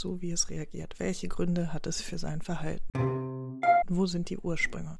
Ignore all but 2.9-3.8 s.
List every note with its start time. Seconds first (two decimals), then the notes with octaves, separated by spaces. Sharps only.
2.95 C3
3.63 F5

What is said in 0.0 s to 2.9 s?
so, wie es reagiert? Welche Gründe hat es für sein Verhalten?